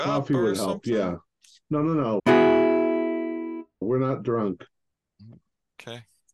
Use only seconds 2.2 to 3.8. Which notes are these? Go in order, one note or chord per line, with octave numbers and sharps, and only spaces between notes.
B3 E4 F#4 G#4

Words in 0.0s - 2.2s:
coffee or would help. Yeah. No, no, no.